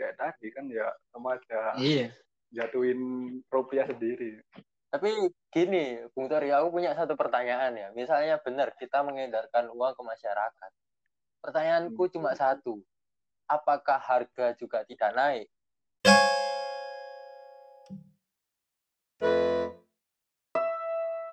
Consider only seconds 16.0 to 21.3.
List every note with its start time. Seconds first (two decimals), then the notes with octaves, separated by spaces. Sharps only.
16.05 C5 C#5 F5 G#5 C#6
19.21 F2 A3 B4
20.55 E5